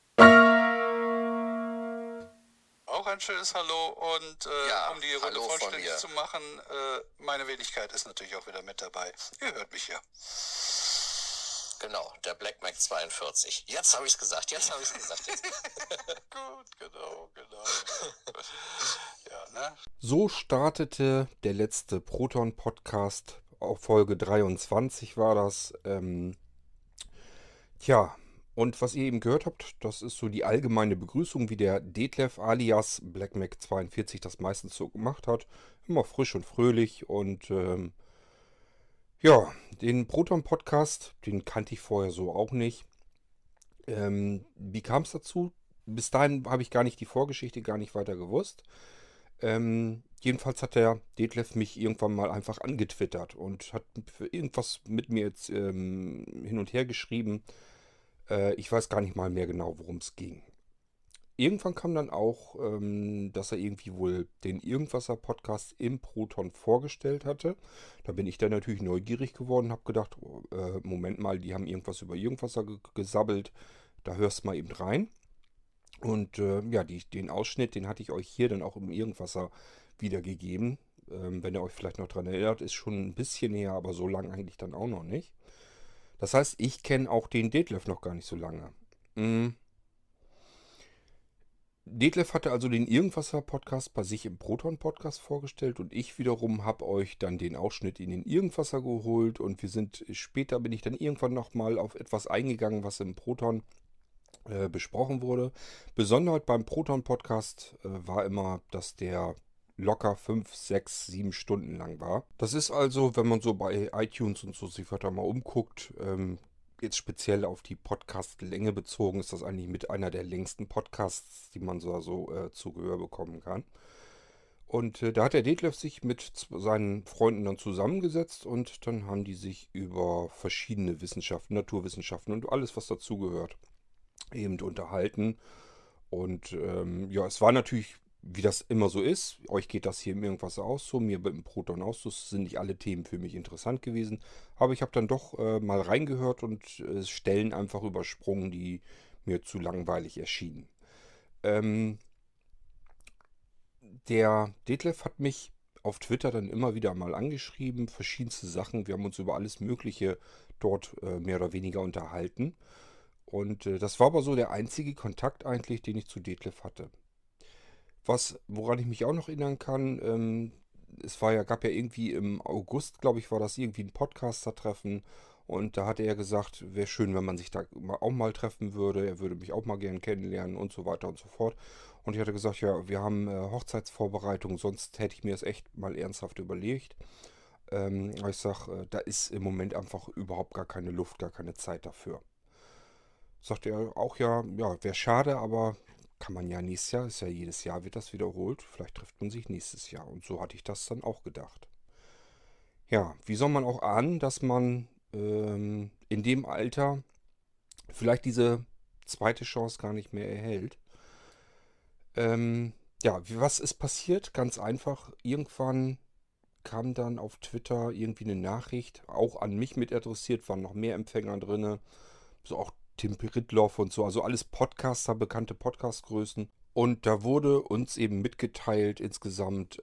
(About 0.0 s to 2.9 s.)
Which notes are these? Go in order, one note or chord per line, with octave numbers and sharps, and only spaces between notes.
A#3 E5 C#6 F6 A#6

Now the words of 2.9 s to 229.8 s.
auch ein schönes Hallo und äh, Ja, um die Runde vollständig zu machen, äh, meine Wenigkeit ist natürlich auch wieder mit dabei. Ihr hört mich ja. Genau, der Black Mac 42. Jetzt habe ich es gesagt, jetzt habe ich es gesagt. Gut, genau, genau. ja, ne? So startete der letzte Proton-Podcast. Auf Folge 23 war das. Ähm, tja, und was ihr eben gehört habt, das ist so die allgemeine Begrüßung, wie der Detlef alias BlackMac42 das meistens so gemacht hat. Immer frisch und fröhlich und ähm, ja, den Proton-Podcast, den kannte ich vorher so auch nicht. Ähm, wie kam es dazu? Bis dahin habe ich gar nicht die Vorgeschichte gar nicht weiter gewusst. Ähm, jedenfalls hat der Detlef mich irgendwann mal einfach angetwittert und hat für irgendwas mit mir jetzt ähm, hin und her geschrieben. Äh, ich weiß gar nicht mal mehr genau, worum es ging. Irgendwann kam dann auch, ähm, dass er irgendwie wohl den Irgendwasser-Podcast im Proton vorgestellt hatte. Da bin ich dann natürlich neugierig geworden, habe gedacht, oh, äh, Moment mal, die haben irgendwas über Irgendwasser ge gesabbelt. Da hörst mal eben rein. Und äh, ja, die, den Ausschnitt, den hatte ich euch hier dann auch im Irgendwasser wiedergegeben. Ähm, wenn ihr euch vielleicht noch dran erinnert, ist schon ein bisschen her, aber so lang eigentlich dann auch noch nicht. Das heißt, ich kenne auch den Detlef noch gar nicht so lange. Mm. Detlef hatte also den Irgendwasser-Podcast bei sich im Proton-Podcast vorgestellt und ich wiederum habe euch dann den Ausschnitt in den Irgendwasser geholt und wir sind später bin ich dann irgendwann nochmal auf etwas eingegangen, was im Proton äh, besprochen wurde. Besonderheit beim Proton-Podcast äh, war immer, dass der locker 5, 6, 7 Stunden lang war. Das ist also, wenn man so bei iTunes und so sich weiter mal umguckt, ähm, jetzt speziell auf die Podcast-Länge bezogen, ist das eigentlich mit einer der längsten Podcasts, die man so, so äh, zu Gehör bekommen kann. Und äh, da hat der Detlef sich mit seinen Freunden dann zusammengesetzt und dann haben die sich über verschiedene Wissenschaften, Naturwissenschaften und alles, was dazugehört, eben unterhalten. Und ähm, ja, es war natürlich, wie das immer so ist, euch geht das hier im irgendwas aus, so mir im Proton aus, das sind nicht alle Themen für mich interessant gewesen. Aber ich habe dann doch äh, mal reingehört und äh, Stellen einfach übersprungen, die mir zu langweilig erschienen. Ähm, der Detlef hat mich auf Twitter dann immer wieder mal angeschrieben, verschiedenste Sachen. Wir haben uns über alles Mögliche dort äh, mehr oder weniger unterhalten. Und äh, das war aber so der einzige Kontakt eigentlich, den ich zu Detlef hatte. Was, woran ich mich auch noch erinnern kann, ähm, es war ja, gab ja irgendwie im August, glaube ich, war das irgendwie ein Podcaster-Treffen. Und da hatte er gesagt, wäre schön, wenn man sich da auch mal treffen würde. Er würde mich auch mal gern kennenlernen und so weiter und so fort. Und ich hatte gesagt, ja, wir haben äh, Hochzeitsvorbereitung, sonst hätte ich mir das echt mal ernsthaft überlegt. Ähm, ich sage, äh, da ist im Moment einfach überhaupt gar keine Luft, gar keine Zeit dafür. Sagt er auch ja, ja, wäre schade, aber kann man ja nächstes Jahr, ist ja jedes Jahr wird das wiederholt. Vielleicht trifft man sich nächstes Jahr. Und so hatte ich das dann auch gedacht. Ja, wie soll man auch ahnen, dass man ähm, in dem Alter vielleicht diese zweite Chance gar nicht mehr erhält? Ähm, ja, was ist passiert? Ganz einfach. Irgendwann kam dann auf Twitter irgendwie eine Nachricht, auch an mich mit adressiert, waren noch mehr Empfänger drinne, so auch Tim Ritloff und so, also alles Podcaster, bekannte Podcastgrößen. Und da wurde uns eben mitgeteilt insgesamt,